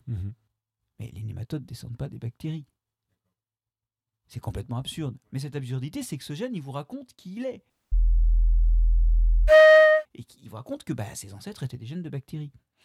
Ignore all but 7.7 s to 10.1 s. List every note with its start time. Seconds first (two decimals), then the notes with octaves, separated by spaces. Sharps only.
7.92 E1
9.49 D#5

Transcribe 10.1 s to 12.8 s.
Et il vous raconte que bah, ses ancêtres étaient des gènes de bactéries.